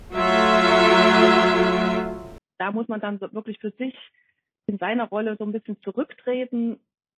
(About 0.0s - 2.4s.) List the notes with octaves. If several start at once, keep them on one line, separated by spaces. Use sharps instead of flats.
F#3 A3 F4 E5